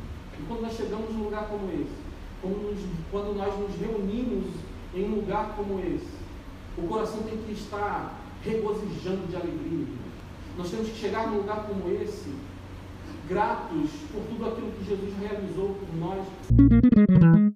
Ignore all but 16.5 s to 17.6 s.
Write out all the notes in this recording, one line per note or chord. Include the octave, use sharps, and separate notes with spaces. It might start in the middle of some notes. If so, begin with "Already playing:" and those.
Already playing: A#1 A#2
C#4
A#3
B3
A#3
G#3
F#3
D#3
E3
G#3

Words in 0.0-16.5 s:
E quando nós chegamos num lugar como esse, nos, quando nós nos reunimos em um lugar como esse, o coração tem que estar regozijando de alegria. Nós temos que chegar num lugar como esse, gratos por tudo aquilo que Jesus realizou por nós